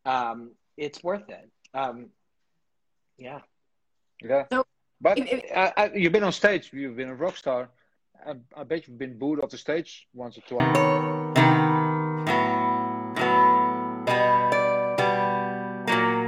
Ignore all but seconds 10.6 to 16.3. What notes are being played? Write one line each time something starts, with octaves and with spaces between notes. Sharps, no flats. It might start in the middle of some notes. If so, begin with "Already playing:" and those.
Already playing: C3 D#3 B3
C#5
C3 D#3 B3
A2 F#3 B3
A2 F#3 B3
B2 G3 B3 D#5
D5
B2 G3 B3
A#2 F#3 A#3